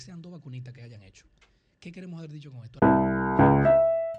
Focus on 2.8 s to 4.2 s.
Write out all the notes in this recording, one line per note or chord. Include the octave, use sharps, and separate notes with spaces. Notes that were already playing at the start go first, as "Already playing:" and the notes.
C2
C#2
E5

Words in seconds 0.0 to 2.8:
sean dos vacunitas que hayan hecho. ¿Qué queremos haber dicho con esto?